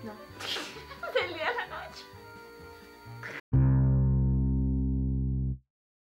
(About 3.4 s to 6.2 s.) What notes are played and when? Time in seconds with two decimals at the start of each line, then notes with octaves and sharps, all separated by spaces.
3.53 C2 C3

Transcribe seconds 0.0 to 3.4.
No. del día de la noche.